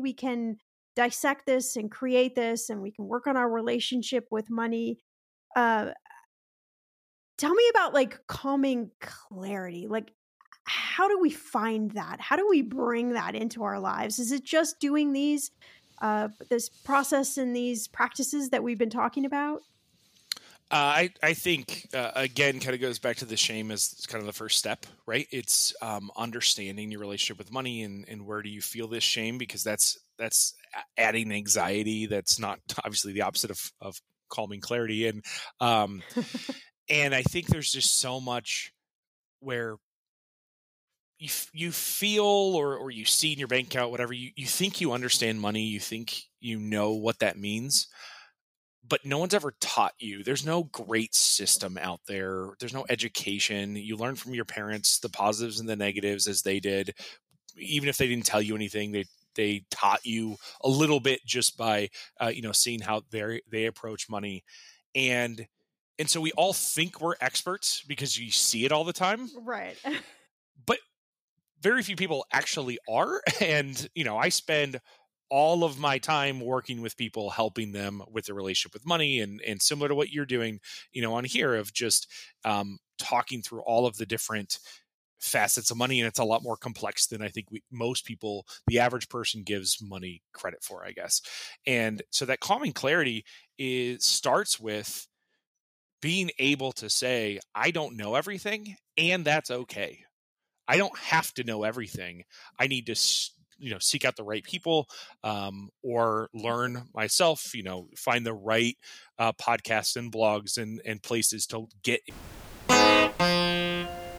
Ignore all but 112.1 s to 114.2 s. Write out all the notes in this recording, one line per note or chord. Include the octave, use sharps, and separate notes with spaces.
G#2 B3
F3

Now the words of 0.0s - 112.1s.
we can dissect this and create this and we can work on our relationship with money. Uh, tell me about like calming clarity. Like, how do we find that? How do we bring that into our lives? Is it just doing these, uh, this process and these practices that we've been talking about? Uh, I I think uh, again kind of goes back to the shame as kind of the first step, right? It's um, understanding your relationship with money and and where do you feel this shame because that's that's adding anxiety. That's not obviously the opposite of of calming clarity and um and I think there's just so much where you you feel or or you see in your bank account whatever you you think you understand money, you think you know what that means but no one's ever taught you. There's no great system out there. There's no education. You learn from your parents the positives and the negatives as they did. Even if they didn't tell you anything, they they taught you a little bit just by uh, you know seeing how they they approach money, and and so we all think we're experts because you see it all the time, right? but very few people actually are, and you know I spend all of my time working with people, helping them with their relationship with money, and and similar to what you're doing, you know, on here of just um, talking through all of the different facets of money, and it's a lot more complex than I think we, most people, the average person, gives money credit for, I guess. And so that calming clarity is starts with being able to say, I don't know everything, and that's okay. I don't have to know everything. I need to you know seek out the right people um, or learn myself you know find the right uh, podcasts and blogs and, and places to get